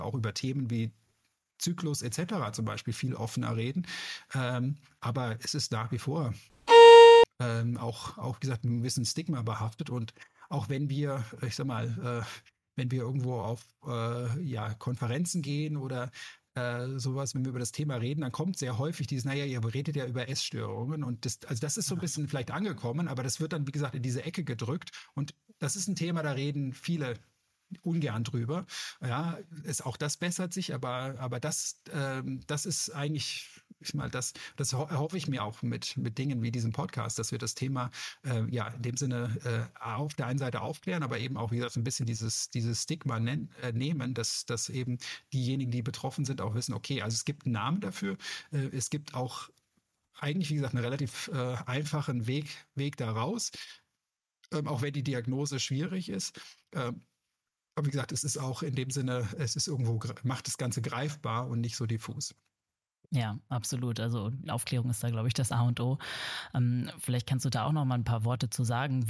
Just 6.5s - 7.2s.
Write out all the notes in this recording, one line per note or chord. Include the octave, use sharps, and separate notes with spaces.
A#4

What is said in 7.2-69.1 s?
ähm, auch, auch, wie gesagt, mit einem gewissen Stigma behaftet. Und auch wenn wir, ich sag mal, äh, wenn wir irgendwo auf äh, ja, Konferenzen gehen oder äh, sowas, wenn wir über das Thema reden, dann kommt sehr häufig dieses, naja, ihr redet ja über Essstörungen und das, also das ist so ein bisschen vielleicht angekommen, aber das wird dann, wie gesagt, in diese Ecke gedrückt und das ist ein Thema, da reden viele ungern drüber. Ja, ist auch das bessert sich, aber aber das ähm, das ist eigentlich ich mal das das erhoffe ich mir auch mit mit Dingen wie diesem Podcast, dass wir das Thema äh, ja in dem Sinne äh, auf der einen Seite aufklären, aber eben auch wie gesagt ein bisschen dieses dieses Stigma äh, nehmen, dass dass eben diejenigen, die betroffen sind, auch wissen, okay, also es gibt einen Namen dafür, äh, es gibt auch eigentlich wie gesagt einen relativ äh, einfachen Weg Weg da raus. Ähm, auch wenn die Diagnose schwierig ist. Ähm, aber wie gesagt, es ist auch in dem Sinne, es ist irgendwo, macht das Ganze greifbar und nicht so diffus. Ja, absolut. Also Aufklärung ist da, glaube ich, das A und O. Ähm, vielleicht kannst du da auch noch mal ein paar Worte zu sagen.